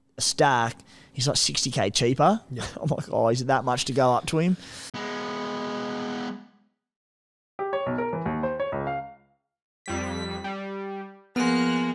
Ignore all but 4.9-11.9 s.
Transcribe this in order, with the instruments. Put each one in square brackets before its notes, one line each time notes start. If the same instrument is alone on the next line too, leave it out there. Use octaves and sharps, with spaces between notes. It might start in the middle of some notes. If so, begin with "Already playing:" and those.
[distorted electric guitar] G#3 B3
[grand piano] G4
C#5
B1
A#4
E3
D#2
C5
C#5
C#2
F5
[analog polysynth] F2 G3 B6
G3
[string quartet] F3 G#3 A#3 [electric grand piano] B3 [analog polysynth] F6 F#6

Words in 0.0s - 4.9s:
a stack. He's like 60k cheaper. I'm like, oh, is it that much to go up to him?